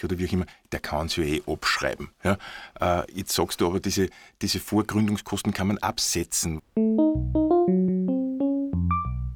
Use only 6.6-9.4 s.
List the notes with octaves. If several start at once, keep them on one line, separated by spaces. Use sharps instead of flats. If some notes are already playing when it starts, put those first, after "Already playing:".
A3
D#4
B1
D#4
F4
F#3
F#3
C4
C#4
F2
D6
B1